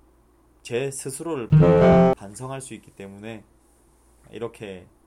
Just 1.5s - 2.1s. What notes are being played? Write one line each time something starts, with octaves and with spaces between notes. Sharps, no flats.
D#3
F2 E3
C3 F3
F3